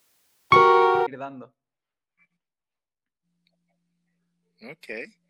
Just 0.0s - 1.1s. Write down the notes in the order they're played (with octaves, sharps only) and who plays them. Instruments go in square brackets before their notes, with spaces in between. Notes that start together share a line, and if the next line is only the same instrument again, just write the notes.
[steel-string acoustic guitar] F#4 G4 [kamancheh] A#4 [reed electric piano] C#6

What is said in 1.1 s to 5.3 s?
ir dando. Ok,